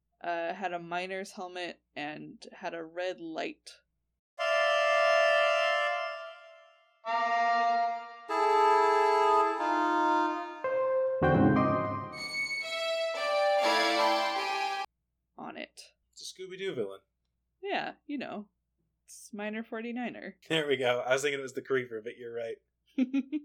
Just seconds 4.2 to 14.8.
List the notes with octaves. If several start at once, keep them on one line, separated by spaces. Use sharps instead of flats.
D5 E5 F5 C6
F5 A#5 D6
E4 G#4 A4 A5
D#4 F4
C5
E2 D3 F#4 C5 G5 G6
G#2 C#3 F3 C4
D#5 C6 D6
C#7
E5
D5 G5
A3 E4 D5 F5 A5 G#6
G5 A5 C6
G4 G#5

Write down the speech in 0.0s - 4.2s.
uh, had a miner's helmet and had a red light